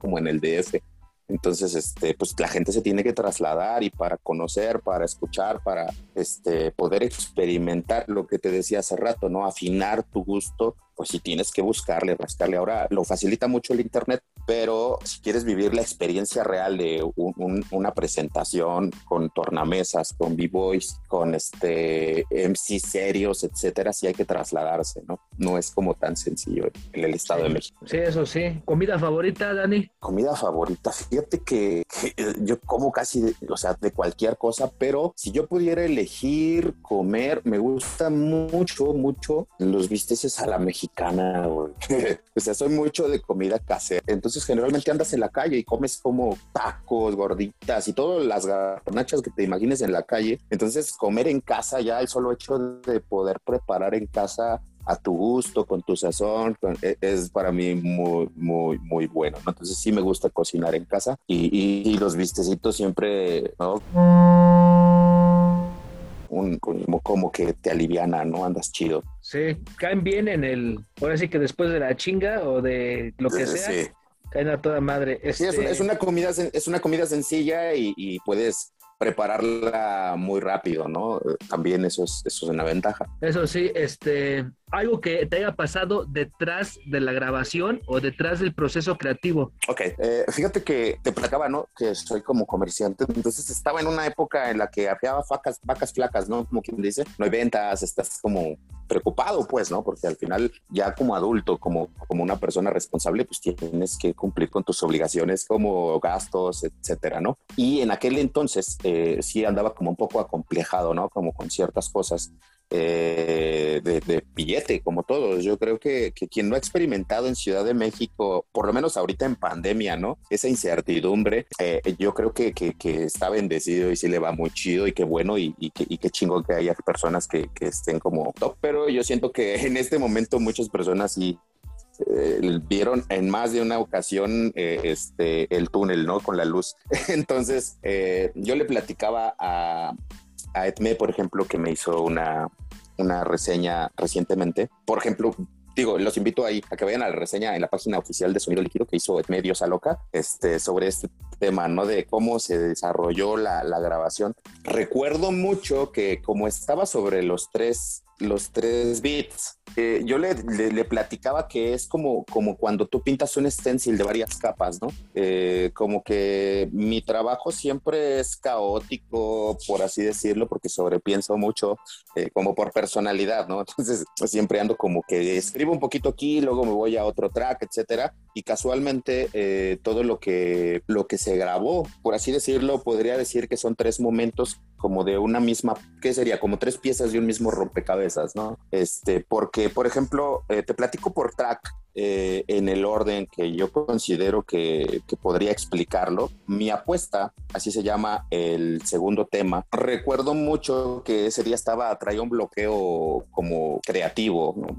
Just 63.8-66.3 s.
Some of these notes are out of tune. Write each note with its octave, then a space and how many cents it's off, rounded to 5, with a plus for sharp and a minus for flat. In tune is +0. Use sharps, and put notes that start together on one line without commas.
F3 +5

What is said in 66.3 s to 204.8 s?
como, como, que te aliviana, ¿no? Andas chido. Sí, caen bien en el, ahora sí que después de la chinga o de lo que sea. Sí Caen a toda madre. Sí, es, este una comida, es una comida sencilla y, puedes prepararla muy rápido, ¿no? También eso es, eso es una ventaja. Eso sí, este, algo que te haya pasado detrás de la grabación o detrás del proceso creativo. Ok, eh, fíjate que te platicaba, ¿no? Que soy como comerciante, entonces estaba en una época en la que había vacas, vacas flacas, ¿no? Como quien dice, no hay ventas, estás como preocupado, pues, ¿no? Porque al final ya como adulto, como, como una persona responsable, pues tienes que cumplir con tus obligaciones como gastos, etcétera, ¿no? Y en aquel entonces eh, sí andaba como un poco acomplejado, ¿no? Como con ciertas cosas eh, de, billete, como todos. Yo creo que, quien no ha experimentado en Ciudad de México, por lo menos ahorita en pandemia, ¿no? Esa incertidumbre, eh, yo creo que, está bendecido y sí le va muy chido y qué bueno y, qué chingón que haya personas que, estén como top. Pero yo siento que en este momento muchas personas sí eh, vieron en más de una ocasión este, el túnel, ¿no? Con la luz. Entonces, yo le platicaba a, a Edme, por ejemplo, que me hizo una, una reseña recientemente. Por ejemplo, digo, los invito ahí a que vayan a la reseña en la página oficial de Sonido Líquido que hizo Edme Diosa Loca, este, sobre este tema, ¿no? De cómo se desarrolló la, la grabación. Recuerdo mucho que como estaba sobre los tres, los tres beats, eh, yo le, le, platicaba que es como, como cuando tú pintas un stencil de varias capas, ¿no? Eh, como que mi trabajo siempre es caótico, por así decirlo, porque sobrepienso mucho, eh, como por personalidad, ¿no? Entonces siempre ando como que escribo un poquito aquí, luego me voy a otro track, etcétera. Y casualmente todo lo que, lo que se grabó, por así decirlo, podría decir que son tres momentos como de una misma, ¿qué sería? Como tres piezas de un mismo rompecabezas, ¿no? Este, porque, por ejemplo, eh, te platico por track eh, en el orden que yo considero que, que, podría explicarlo. Mi apuesta, así se llama el segundo tema. Recuerdo mucho que ese día estaba, traía un bloqueo como creativo.